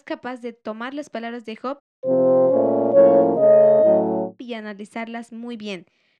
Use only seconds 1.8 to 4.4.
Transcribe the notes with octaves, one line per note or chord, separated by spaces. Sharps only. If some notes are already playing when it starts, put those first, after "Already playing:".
C3 F3 C4 C5
A#2 A3 C#4
A2 F3 A#3 C#4 C#5
C#3 A3 C#4 D#5
A2 F#3 A3 C#4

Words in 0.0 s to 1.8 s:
capaz de tomar las palabras de Job